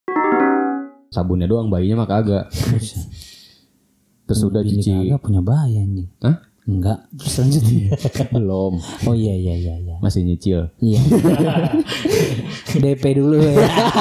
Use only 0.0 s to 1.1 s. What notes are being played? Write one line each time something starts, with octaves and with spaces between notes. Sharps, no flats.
F#4
D#4
G4
B3
C#4